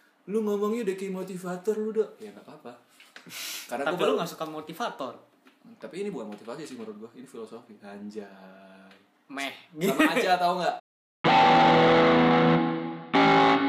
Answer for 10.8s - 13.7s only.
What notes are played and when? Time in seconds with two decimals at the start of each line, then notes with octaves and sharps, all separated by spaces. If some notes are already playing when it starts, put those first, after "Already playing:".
11.25 E3 B3 C#4 G5 A5
13.15 C#4 G4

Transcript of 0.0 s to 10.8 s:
lu ngomongnya udah kayak motivator lu dok. Ya nggak apa-apa. Karena tapi lu nggak suka motivator? Tapi ini bukan motivasi sih menurut gue ini filosofi. Anjay. Meh. Sama aja tau nggak?